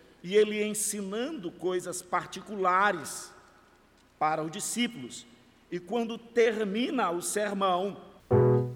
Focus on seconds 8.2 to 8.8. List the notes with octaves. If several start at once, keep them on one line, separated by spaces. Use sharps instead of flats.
B2 G#3 B3 F#4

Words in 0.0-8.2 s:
e ele ensinando coisas particulares para os discípulos. E quando termina o sermão,